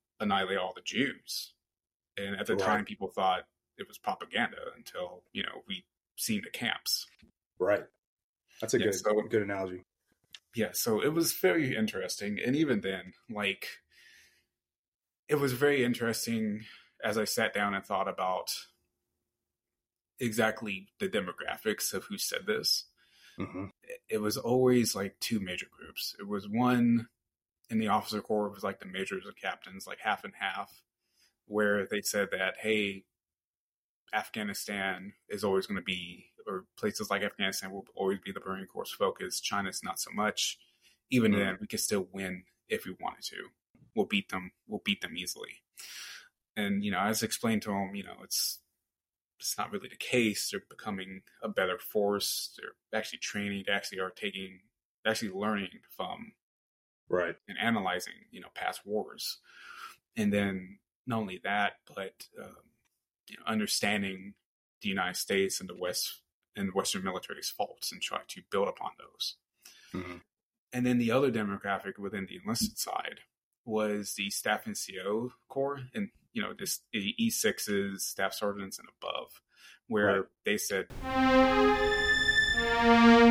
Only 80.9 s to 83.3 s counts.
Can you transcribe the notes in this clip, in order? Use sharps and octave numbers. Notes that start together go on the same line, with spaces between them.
C4
G#4
A6
A#3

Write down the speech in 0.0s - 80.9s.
annihilate all the Jews. And at the right. time, people thought it was propaganda until, you know, we seen the camps. Right. That's a yeah, good so, good analogy. Yeah, so it was very interesting, and even then, like, it was very interesting as I sat down and thought about exactly the demographics of who said this. Mm-hmm. It was always like two major groups. It was one in the officer corps was like the majors and captains, like half and half, where they said that, hey, Afghanistan is always going to be, or places like Afghanistan will always be the Marine Corps focus. China's not so much. Even mm-hmm. then, we could still win if we wanted to. We'll beat them. We'll beat them easily. And you know, as explained to them, you know, it's it's not really the case. They're becoming a better force. They're actually training. They actually are taking, actually learning from, right, and analyzing, you know, past wars. And then not only that, but um, you know, understanding the United States and the West and Western military's faults and try to build upon those. Mm-hmm. And then the other demographic within the enlisted side was the staff NCO corps and you know this E6s, staff sergeants and above, where right. they said